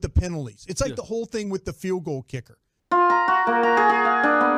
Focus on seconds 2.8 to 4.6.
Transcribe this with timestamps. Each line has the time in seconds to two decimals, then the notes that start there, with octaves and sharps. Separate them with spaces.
2.91 F4
3.10 A#5
3.28 F#4
3.47 A#3
3.63 A#5
3.77 G#4
3.89 G#4
4.05 F5
4.23 D4
4.41 B3